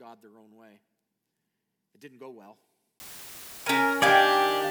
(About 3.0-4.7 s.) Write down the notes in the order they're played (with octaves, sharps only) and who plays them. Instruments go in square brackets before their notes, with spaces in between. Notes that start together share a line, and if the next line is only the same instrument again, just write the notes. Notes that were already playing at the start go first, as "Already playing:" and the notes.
[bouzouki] C#4 G#5 [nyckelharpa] A#4
[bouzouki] D#3 F5 G5 [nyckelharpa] D4 G4 [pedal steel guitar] D5 G#5